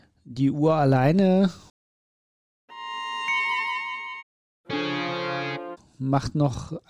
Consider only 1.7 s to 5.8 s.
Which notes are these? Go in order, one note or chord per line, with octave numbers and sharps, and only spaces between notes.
A#5 C6
C#7
F3 C#4 D4 F4 G#4 A4